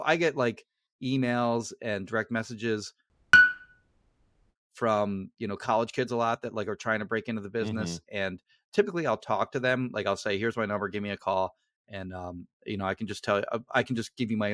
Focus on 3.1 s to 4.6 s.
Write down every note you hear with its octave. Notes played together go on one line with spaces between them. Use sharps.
F#6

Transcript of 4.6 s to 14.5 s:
from you know college kids a lot that like are trying to break into the business and typically i'll talk to them like i'll say here's my number give me a call and um you know i can just tell you i can just give you my